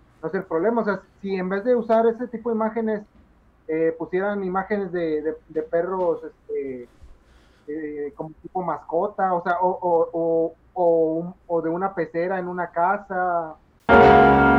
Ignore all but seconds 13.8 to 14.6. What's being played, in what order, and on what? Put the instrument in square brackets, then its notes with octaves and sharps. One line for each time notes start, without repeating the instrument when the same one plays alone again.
[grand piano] C#2 C#3 G#3 C#4 F#4 [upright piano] A#3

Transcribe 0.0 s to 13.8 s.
no es el problema. O sea, si en vez de usar ese tipo de imágenes eh, pusieran imágenes de, de, perros este, eh, como tipo mascota, o sea, o, o, o, de una pecera en una casa,